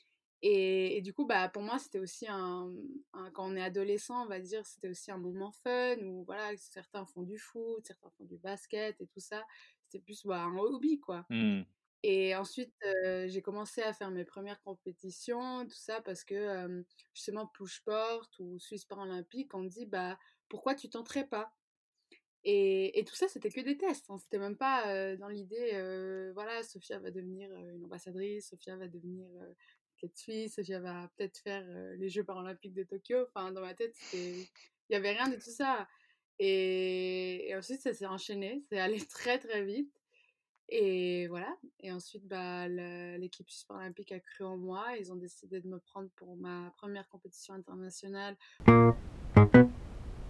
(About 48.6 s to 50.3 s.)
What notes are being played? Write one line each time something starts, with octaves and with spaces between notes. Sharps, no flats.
A#2 A#3
G#2 G#3
B2 B3